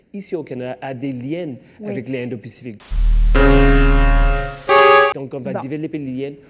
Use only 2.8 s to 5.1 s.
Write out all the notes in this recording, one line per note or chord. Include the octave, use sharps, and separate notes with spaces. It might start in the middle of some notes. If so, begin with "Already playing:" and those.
D#1
C#3 C4
G4 G#4 C#5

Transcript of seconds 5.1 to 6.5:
Donc, on va développer les liens